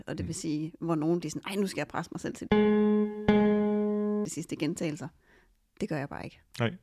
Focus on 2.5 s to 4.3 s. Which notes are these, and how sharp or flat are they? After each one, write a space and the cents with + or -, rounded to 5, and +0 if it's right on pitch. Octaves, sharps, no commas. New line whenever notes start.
G#3 +25
G#3 +10